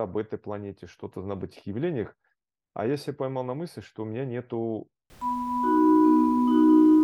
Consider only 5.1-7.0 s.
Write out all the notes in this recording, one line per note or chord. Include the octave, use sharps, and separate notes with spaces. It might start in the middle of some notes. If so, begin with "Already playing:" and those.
B3 B5
D#4 F#4
B3
D#4 F#4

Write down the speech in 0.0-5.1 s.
об этой планете, что-то об этих явлениях, а я себя поймал на мысли, что у меня нету